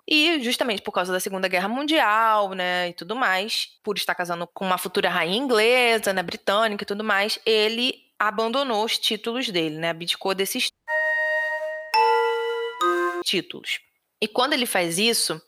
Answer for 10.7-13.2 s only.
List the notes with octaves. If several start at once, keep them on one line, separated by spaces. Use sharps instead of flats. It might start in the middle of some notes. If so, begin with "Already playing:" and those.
D#5 A#5
A#4 A5 B5
F4 C5 D#6